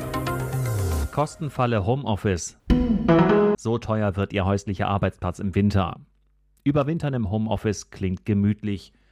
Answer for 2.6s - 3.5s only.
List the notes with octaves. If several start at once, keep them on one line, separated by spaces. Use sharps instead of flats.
B3
C#3
E3
F#3
G#3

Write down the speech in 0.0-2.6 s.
Kostenfalle Homeoffice.